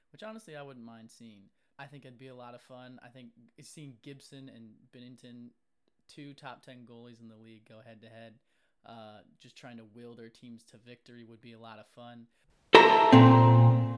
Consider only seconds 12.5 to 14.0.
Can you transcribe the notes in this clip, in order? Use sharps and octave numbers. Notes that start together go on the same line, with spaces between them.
A4 E5 A#5
A#2 C4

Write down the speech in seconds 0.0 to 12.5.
which honestly I wouldn't mind seeing. I think it'd be a lot of fun. I think seeing Gibson and Binnington, two top 10 goalies in the league, go head to head, just trying to will their teams to victory would be a lot of fun.